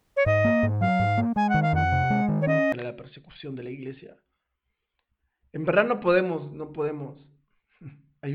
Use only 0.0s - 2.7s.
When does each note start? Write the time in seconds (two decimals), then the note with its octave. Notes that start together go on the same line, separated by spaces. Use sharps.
0.17 C#5
0.26 G#2 D#5
0.44 A#3
0.63 G#2
0.81 F#3 F5
0.99 G#2
1.18 A#3
1.36 G#3 G#5
1.49 D#3 F#5
1.62 F5
1.73 F2 F#5
1.92 C3
2.10 G#3
2.28 D#3
2.42 C#5
2.47 C#4 D#5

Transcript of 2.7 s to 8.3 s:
era la persecución de la iglesia. En verdad no podemos, no podemos, hay